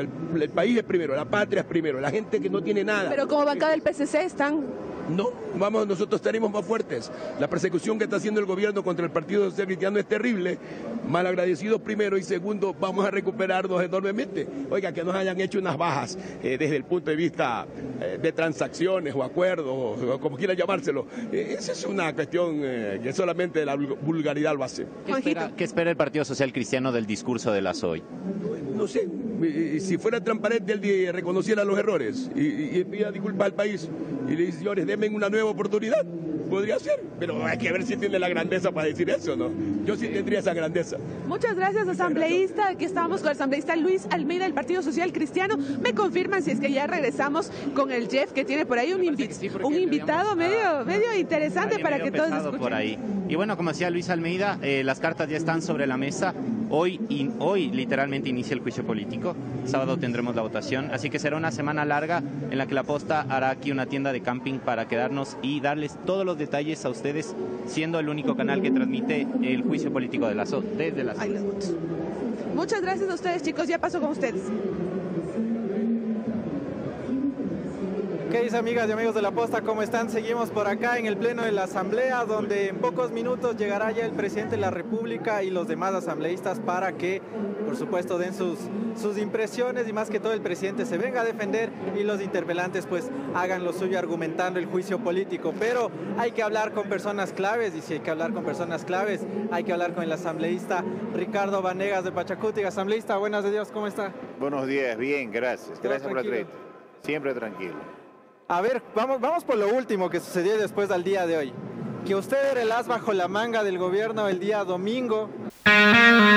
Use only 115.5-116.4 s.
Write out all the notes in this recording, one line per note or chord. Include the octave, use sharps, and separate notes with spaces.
G#3
A#3
G#3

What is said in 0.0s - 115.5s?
El, el país es primero, la patria es primero, la gente que no tiene nada. Pero como bancada del PCC están No, vamos, nosotros estaremos más fuertes. La persecución que está haciendo el gobierno contra el Partido Social Cristiano es terrible. Mal agradecidos primero y segundo, vamos a recuperarnos enormemente. Oiga, que nos hayan hecho unas bajas eh, desde el punto de vista eh, de transacciones o acuerdos, o, como quiera llamárselo. Eh, esa es una cuestión eh, que solamente la vulgaridad lo hace. ¿Qué espera, ¿Qué espera el Partido Social Cristiano del discurso de la SOI? No sé, eh, si fuera transparente, él reconociera los errores y, y pida disculpas al país y le dice, señores, denme una nueva oportunidad. Podría ser, pero hay que ver si tiene la grandeza para decir eso, ¿no? Yo sí tendría esa grandeza. Muchas gracias, asambleísta. Aquí estamos con el asambleísta Luis Almeida del Partido Social Cristiano. Me confirman si es que ya regresamos con el Jeff, que tiene por ahí un, invi sí, un invitado medio, medio interesante para que todos escuchen. Por ahí. Y bueno, como decía Luis Almeida, eh, las cartas ya están sobre la mesa. Hoy, in, hoy literalmente inicia el juicio político. Sábado tendremos la votación. Así que será una semana larga en la que la posta hará aquí una tienda de camping para quedarnos y darles todos los detalles a ustedes, siendo el único canal que transmite el juicio político de la SO, desde la SO. Muchas gracias a ustedes, chicos. Ya paso con ustedes. ¿Qué dice amigas y amigos de la posta? ¿Cómo están? Seguimos por acá en el pleno de la asamblea donde en pocos minutos llegará ya el presidente de la república y los demás asambleístas para que por supuesto den sus, sus impresiones y más que todo el presidente se venga a defender y los interpelantes pues hagan lo suyo argumentando el juicio político. Pero hay que hablar con personas claves y si hay que hablar con personas claves hay que hablar con el asambleísta Ricardo Vanegas de Pachacuti. Asambleísta, buenos días, ¿cómo está? Buenos días, bien, gracias. Gracias por la entrevista. Siempre tranquilo. A ver, vamos, vamos por lo último que sucedió después del día de hoy. Que usted era el as bajo la manga del gobierno el día domingo